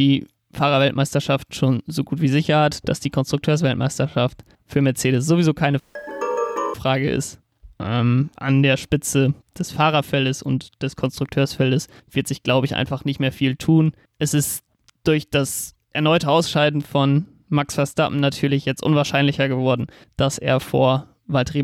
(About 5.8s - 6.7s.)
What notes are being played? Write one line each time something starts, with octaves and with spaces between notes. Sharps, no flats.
D5
D#4 G4 C#5
G#4 B4 D5 A#5 C#6 D6
A#4 D5 D6
E4 G#4 C#5 B5 C6 D6